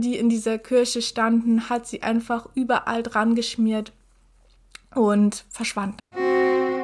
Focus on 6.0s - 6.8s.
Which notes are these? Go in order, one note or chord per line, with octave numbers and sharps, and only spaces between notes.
C4 F#4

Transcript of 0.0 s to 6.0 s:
die in dieser Kirche standen, hat sie einfach überall dran geschmiert und verschwand